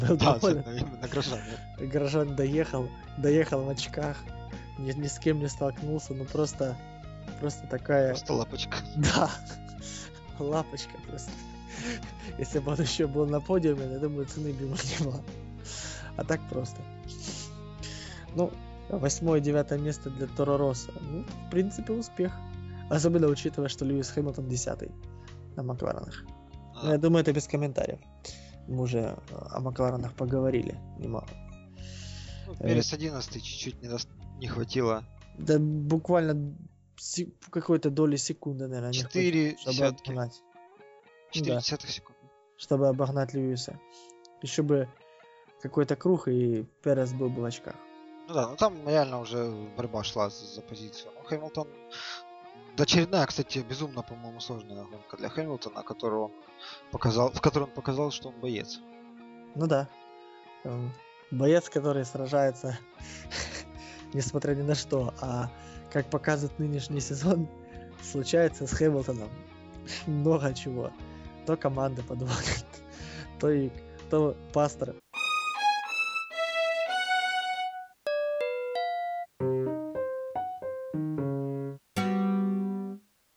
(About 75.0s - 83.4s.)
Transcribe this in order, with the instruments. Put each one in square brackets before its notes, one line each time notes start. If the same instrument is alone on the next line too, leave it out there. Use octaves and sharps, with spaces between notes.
[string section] D#6
G#5
E6
E5
F#5
[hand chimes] D5
B4
F5
[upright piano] C3
D#4
C5
F#5
C5
D#3
C#3
[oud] G3 B3 F#4